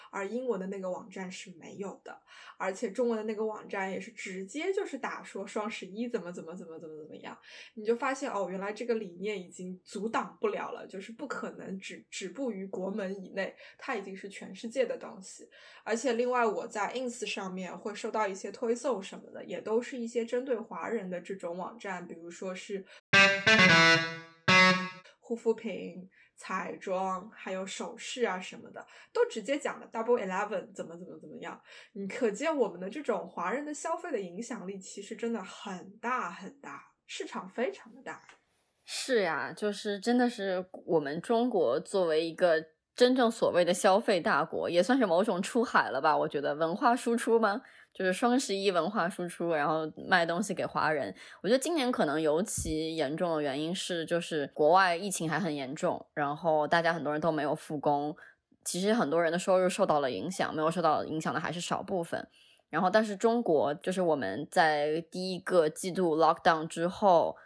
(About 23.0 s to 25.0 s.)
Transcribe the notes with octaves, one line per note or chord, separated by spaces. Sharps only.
G3
A3
F#3
E3
F#3